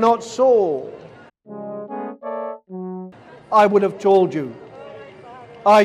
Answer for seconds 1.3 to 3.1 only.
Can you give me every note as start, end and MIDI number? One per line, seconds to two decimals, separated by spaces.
1.47 1.82 49
1.47 1.82 53
1.47 1.82 55
1.47 1.82 56
1.88 2.11 56
1.88 2.11 57
1.88 2.11 59
1.88 2.11 61
1.88 2.11 68
2.23 2.53 58
2.23 2.53 69
2.23 2.53 73
2.23 2.53 74
2.23 2.53 76
2.23 2.53 81
2.70 3.07 54